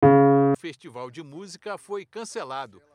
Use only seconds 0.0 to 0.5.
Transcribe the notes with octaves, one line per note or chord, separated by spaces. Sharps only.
C#3